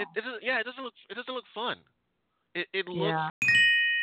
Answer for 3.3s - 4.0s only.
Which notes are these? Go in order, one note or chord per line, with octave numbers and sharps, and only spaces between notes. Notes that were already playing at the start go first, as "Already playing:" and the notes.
D#7
A#6
F#7